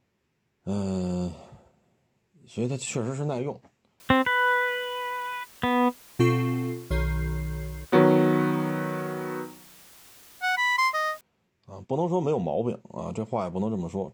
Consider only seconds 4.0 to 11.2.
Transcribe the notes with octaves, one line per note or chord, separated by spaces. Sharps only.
C4
B4
B3
B2 C4 F4 A4 C#6 C7
B1 D#3 C#5 G6 C7
D#3 F#3 B3
F#5
B5
C6
D#5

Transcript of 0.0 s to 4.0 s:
嗯，所以它确实是耐用